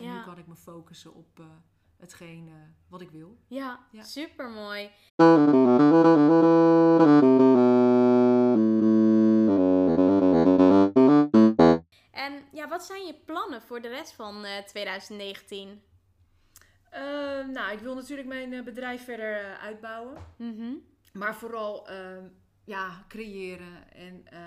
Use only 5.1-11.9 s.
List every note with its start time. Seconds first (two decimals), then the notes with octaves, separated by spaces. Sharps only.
5.19 E3
5.36 D3
5.47 D3
5.53 C3
5.65 B2
5.78 D3
5.91 E3
6.04 E3
6.16 D3
6.29 E3
6.42 E3
6.99 E3
7.05 D3
7.21 C3
7.39 C3
7.55 B2
8.56 A2
8.81 A2
9.48 G2
9.57 F#2
9.87 E2
9.97 F#2
10.08 G2
10.20 F#2
10.33 E2
10.45 F#2
10.58 F#2
10.70 G2
10.96 C3
11.08 D3
11.33 A2
11.58 E2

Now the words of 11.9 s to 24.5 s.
En ja, wat zijn je plannen voor de rest van uh, 2019? Uh, nou, ik wil natuurlijk mijn eh, bedrijf verder eh, uitbouwen. Mm -hmm. Maar vooral ehm, ja, creëren en